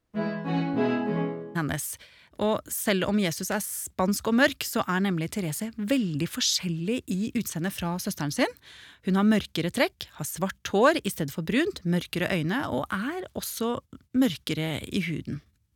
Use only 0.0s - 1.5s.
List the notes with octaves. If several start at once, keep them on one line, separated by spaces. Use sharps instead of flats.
E3 G#3 E4
E3 C#4 F#4
B2 G#3 E4 G#4
E3 G#3 C#4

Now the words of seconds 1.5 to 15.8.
hennes. Og selv om Jesus er spansk og mørk, så er nemlig Therese veldig forskjellig i utseendet fra søsteren sin. Hun har mørkere trekk, har svart hår i stedet for brunt, mørkere øyne og er også mørkere i huden.